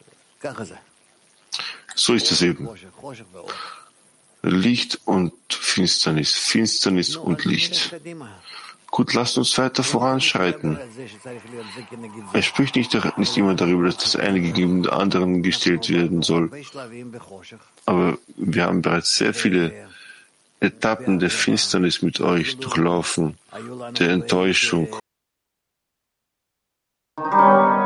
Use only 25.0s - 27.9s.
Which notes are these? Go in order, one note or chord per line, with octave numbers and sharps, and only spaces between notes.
D#3
D#4
G3
C#4
B3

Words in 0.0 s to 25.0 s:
So ist es eben. Licht und Finsternis, Finsternis und Licht. Gut, lasst uns weiter voranschreiten. Es spricht nicht, nicht jemand darüber, dass das eine gegen den anderen gestellt werden soll. Aber wir haben bereits sehr viele Etappen der Finsternis mit euch durchlaufen, der Enttäuschung.